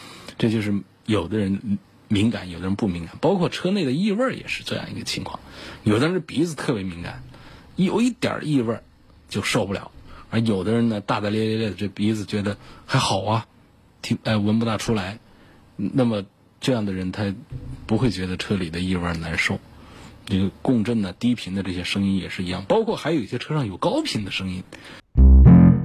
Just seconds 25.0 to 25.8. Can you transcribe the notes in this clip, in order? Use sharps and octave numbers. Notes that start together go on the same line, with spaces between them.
C2
C3 F3 C4